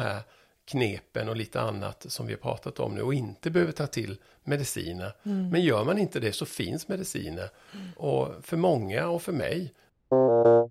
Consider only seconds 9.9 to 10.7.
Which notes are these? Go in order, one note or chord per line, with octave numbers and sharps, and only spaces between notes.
C3
A#2
A#2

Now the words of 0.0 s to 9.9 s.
här knepen och lite annat som vi har pratat om nu och inte behöver ta till mediciner. Men gör man inte det så finns mediciner. Och för många och för mig